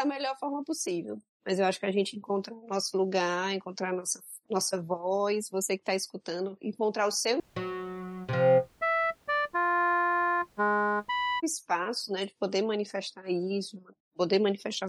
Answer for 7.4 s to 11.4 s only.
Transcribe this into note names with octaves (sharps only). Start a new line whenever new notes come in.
F#3
C3 F3
E5
D5
F4
G#3
B5